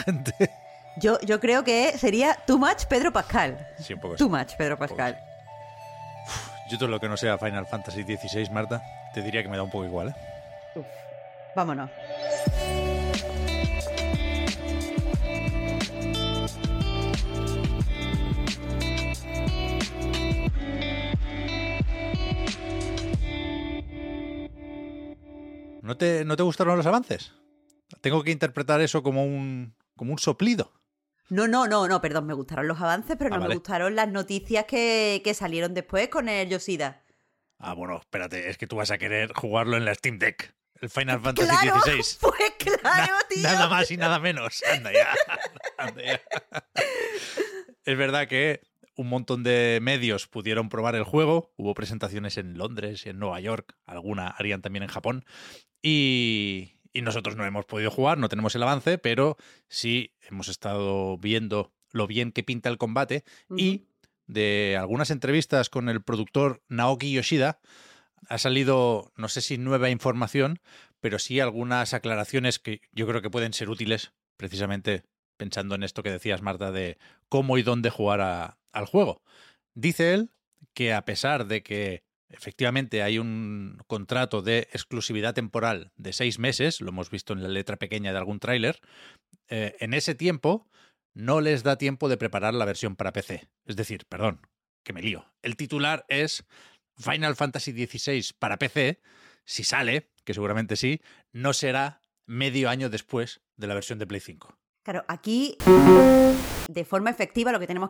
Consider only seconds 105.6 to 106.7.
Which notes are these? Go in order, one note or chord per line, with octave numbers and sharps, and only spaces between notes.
F#3
C#3
F#3
C4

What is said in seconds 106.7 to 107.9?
de forma efectiva lo que tenemos